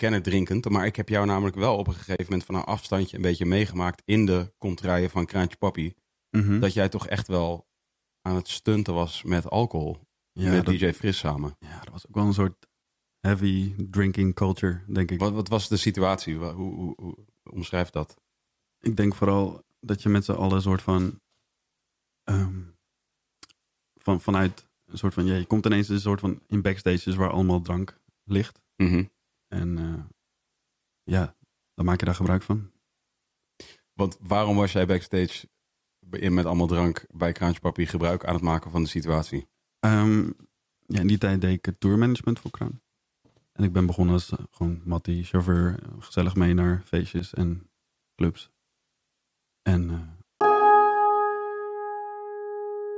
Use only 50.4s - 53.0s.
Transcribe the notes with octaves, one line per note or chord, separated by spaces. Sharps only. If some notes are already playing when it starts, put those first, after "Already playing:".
G#4 G#5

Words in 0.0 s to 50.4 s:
kennen drinkend, maar ik heb jou namelijk wel op een gegeven moment van een afstandje een beetje meegemaakt in de contraien van Kraantje Papi. Mhm. Dat jij toch echt wel aan het stunten was met alcohol. ja, met dat, DJ Fris samen. ja, dat was ook wel een soort heavy drinking culture, denk ik. Wat, wat was de situatie? Hoe, hoe, hoe omschrijf dat? Ik denk vooral dat je met z'n allen een soort van, ehm, van vanuit een soort van, ja, je komt ineens een soort van in backstages waar allemaal drank ligt. Mhm. En eh, ja, dan maak je daar gebruik van. Want waarom was jij backstage in met allemaal drank bij Kraantje Papi gebruik aan het maken van de situatie? Ehm, ja, in die tijd deed ik het tourmanagement voor Kraan. En ik ben begonnen als eh, gewoon Mattie, chauffeur, gezellig mee naar feestjes en clubs. En eh,